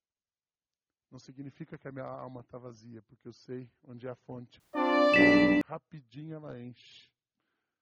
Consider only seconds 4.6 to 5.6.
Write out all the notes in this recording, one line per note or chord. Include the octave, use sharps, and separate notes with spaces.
C4 D4 F4 D5
B1 G2 D4 B6 E7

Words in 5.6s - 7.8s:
Rapidinho ela enche.